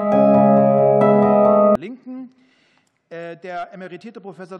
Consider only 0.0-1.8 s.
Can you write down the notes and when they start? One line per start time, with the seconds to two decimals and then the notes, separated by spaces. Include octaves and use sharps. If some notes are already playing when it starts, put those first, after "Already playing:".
Already playing: G#3 E5
0.12 C#3 G#5
0.34 C#3
0.57 G#3
0.78 G#3
1.00 B3 E5
1.22 G#3 D#5
1.45 A3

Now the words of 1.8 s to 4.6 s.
Linken. Äh, der emeritierte Professor